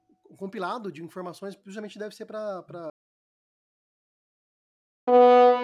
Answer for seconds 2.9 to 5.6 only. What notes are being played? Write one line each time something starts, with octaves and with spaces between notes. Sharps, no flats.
B3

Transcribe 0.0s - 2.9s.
um compilado de informações, justamente deve ser para